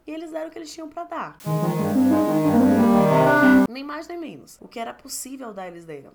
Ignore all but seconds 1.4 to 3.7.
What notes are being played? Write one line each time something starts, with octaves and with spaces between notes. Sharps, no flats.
D#3 G#3
D#3 F3
G2 G#3
G2 C4
G#3 D#4
D#3 D#4
G2 D4
A#3
G2 C4
G#3
G3 A#3
D#3
C3
D4
G3 C4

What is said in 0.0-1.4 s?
E eles deram o que eles tinham para dar.